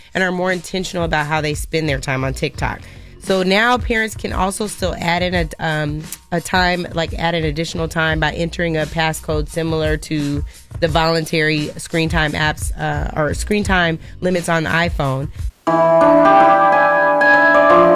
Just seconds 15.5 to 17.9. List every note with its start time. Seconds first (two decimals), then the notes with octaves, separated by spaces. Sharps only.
15.67 E3
16.01 D4
16.25 G4
16.40 E4
16.72 G#5
17.21 G#5
17.34 E5
17.54 D5
17.70 F3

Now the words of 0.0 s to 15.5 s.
and are more intentional about how they spend their time on TikTok. So now parents can also still add in a um, a time, like add an additional time by entering a passcode similar to the voluntary screen time apps uh, or screen time limits on the iPhone.